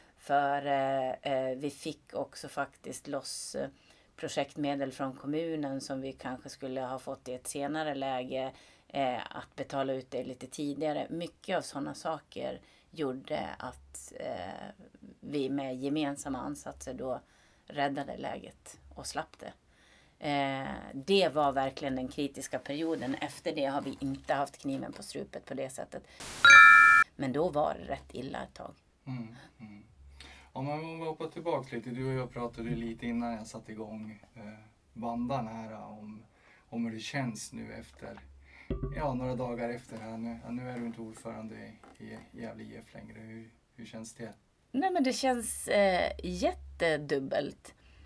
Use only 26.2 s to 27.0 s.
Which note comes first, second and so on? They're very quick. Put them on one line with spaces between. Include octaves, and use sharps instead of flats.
F6 G#6 D7 A6 E6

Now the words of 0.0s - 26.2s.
för eh, eh, vi fick också faktiskt loss eh, projektmedel från kommunen som vi kanske skulle ha fått i ett senare läge eh, att betala ut det lite tidigare. Mycket av sådana saker gjorde att eh, vi med gemensamma ansatser då räddade läget och slapp det. Eh, det var verkligen den kritiska perioden. Efter det har vi inte haft kniven på strupet på det sättet.